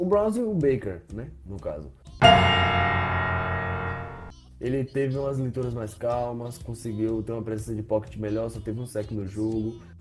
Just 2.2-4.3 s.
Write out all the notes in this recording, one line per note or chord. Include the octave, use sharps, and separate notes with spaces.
F1 F#2 F5 F7